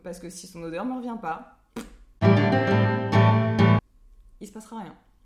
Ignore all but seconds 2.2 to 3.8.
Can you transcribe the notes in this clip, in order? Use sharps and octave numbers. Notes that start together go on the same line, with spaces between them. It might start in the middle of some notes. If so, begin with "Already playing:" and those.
A2 E3 G3 E4
D3 D4
C4
A2 G3
A2 E3 G3 A3
A2 E3 G3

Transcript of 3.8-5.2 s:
il se passera rien.